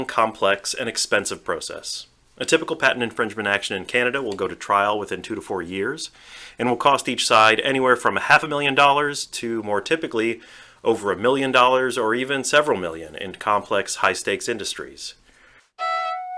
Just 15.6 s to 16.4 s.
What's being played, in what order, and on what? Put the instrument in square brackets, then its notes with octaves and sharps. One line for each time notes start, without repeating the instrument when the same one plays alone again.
[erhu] E5 [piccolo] F#5